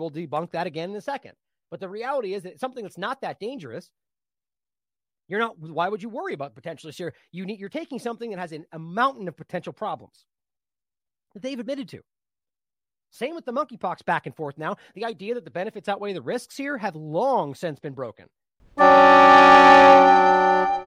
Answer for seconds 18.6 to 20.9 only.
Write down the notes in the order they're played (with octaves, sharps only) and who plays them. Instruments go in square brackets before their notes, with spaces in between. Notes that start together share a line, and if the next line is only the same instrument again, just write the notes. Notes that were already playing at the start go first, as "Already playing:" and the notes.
[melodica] F#3 D4 [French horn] C#4 [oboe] D5 [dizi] G5